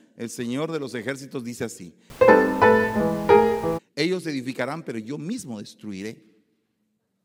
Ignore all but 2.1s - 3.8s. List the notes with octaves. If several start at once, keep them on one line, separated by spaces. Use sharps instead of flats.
C5
G3 C4 D#4 A4 B4
A2 A4 B4
E3 G#3
A2 G#4 A#4
E3